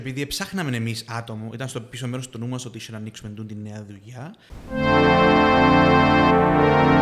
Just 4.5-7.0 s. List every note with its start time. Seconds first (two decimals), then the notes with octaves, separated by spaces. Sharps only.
4.69 F2 D3 A3 C4 C5
6.47 A#4